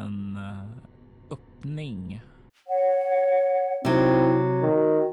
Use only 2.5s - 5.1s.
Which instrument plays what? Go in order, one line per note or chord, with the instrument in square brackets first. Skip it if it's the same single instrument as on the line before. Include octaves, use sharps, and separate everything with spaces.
[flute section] C#5 F#5
[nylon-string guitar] C3 F#3 [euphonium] C4 [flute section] D#4 E4
[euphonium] D#3 [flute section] F#4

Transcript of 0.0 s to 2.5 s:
en eh, öppning